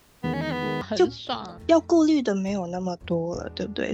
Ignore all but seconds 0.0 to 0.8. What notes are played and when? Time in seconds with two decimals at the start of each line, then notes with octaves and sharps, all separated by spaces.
0.23 E2 D#3 G#3 B3
0.33 C#4
0.42 D#4
0.52 B3
0.62 D#3 G#3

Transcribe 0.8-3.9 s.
很爽。要顾虑的没有那么多了，对不对？